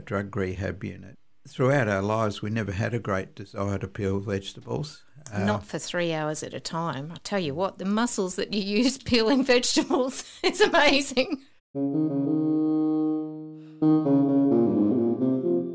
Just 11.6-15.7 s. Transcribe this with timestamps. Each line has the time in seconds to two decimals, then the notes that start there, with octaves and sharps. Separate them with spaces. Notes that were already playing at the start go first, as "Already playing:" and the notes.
11.75 C#3
11.93 D#3
12.10 C#3
12.26 D#3
13.82 D#3
14.05 C#3
14.28 C#3
14.51 A#2
14.67 G2
14.74 G#2
14.92 C3
14.98 A#2
15.20 C3
15.43 F3